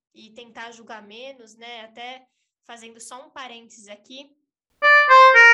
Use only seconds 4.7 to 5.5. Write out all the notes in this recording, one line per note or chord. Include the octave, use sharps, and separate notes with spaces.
D5
C5
A#4